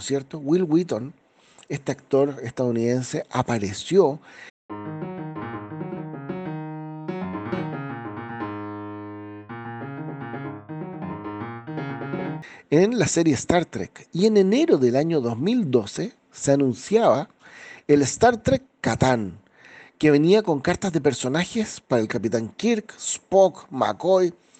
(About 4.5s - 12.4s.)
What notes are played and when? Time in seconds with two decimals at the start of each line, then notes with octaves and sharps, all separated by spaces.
4.70 G#2
4.85 D#3
5.02 F#3
5.18 D#3
5.35 G#2
5.41 A#2
5.53 G#2
5.70 D#3
5.80 F#3
5.92 F#3
5.96 D#3
6.13 C#3
6.29 F#3
6.45 D#3
7.08 F#3
7.21 F#2
7.33 G#2
7.45 A#2
7.52 F#3
7.57 D#3
7.73 C#3
7.89 A#2
8.05 G#2
8.17 A#2
8.29 A#2
8.40 G#2
9.49 A#2
9.65 A#2
9.81 C#3
9.97 D#3
10.08 C#3
10.21 A#2
10.33 C#3
10.44 G#2
10.69 D#3
10.81 F#3
10.93 D#3
11.02 F#2
11.09 G#2
11.24 G#2
11.40 A#2
11.67 D#3
11.77 C#3
11.89 A#2
12.01 C#3
12.13 F#3
12.19 C#3
12.25 D#3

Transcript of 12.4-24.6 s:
en la serie Star Trek y en enero del año 2012 se anunciaba el Star Trek Catán, que venía con cartas de personajes para el Capitán Kirk, Spock, McCoy